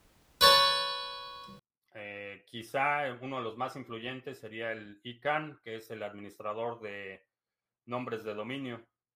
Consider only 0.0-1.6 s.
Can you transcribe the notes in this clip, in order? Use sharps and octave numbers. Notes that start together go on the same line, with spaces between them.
B4 C#5 A5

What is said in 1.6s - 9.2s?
Eh, quizá uno de los más influyentes sería el ICANN, que es el administrador de nombres de dominio.